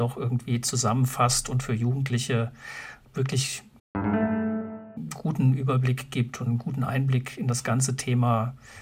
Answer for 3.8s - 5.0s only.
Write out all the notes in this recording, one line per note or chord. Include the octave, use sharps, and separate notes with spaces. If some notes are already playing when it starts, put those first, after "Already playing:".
G2
G#2
A3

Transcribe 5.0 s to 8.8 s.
guten Überblick gibt und einen guten Einblick in das ganze Thema